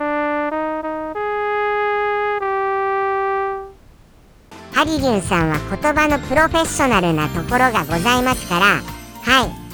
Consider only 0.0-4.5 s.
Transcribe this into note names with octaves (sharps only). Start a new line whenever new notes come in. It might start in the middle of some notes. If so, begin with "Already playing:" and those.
Already playing: D4
D#4
D#4
G#4
G4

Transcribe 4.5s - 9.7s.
ハリリンさんは言葉のプロフェッショナルなところがございますからはい。